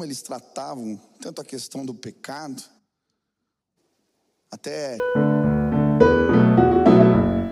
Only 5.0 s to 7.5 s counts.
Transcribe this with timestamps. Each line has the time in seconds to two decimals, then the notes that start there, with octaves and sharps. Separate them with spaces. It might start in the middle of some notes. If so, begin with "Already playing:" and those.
Already playing: B4
5.15 D3 A3
5.43 D2
5.72 D3 A3
6.00 E2 B4
6.29 B2 F#3 A3
6.57 E2 F#4
6.71 F#4
6.86 B2 F#3 A3 E4
7.00 E4
7.14 F#1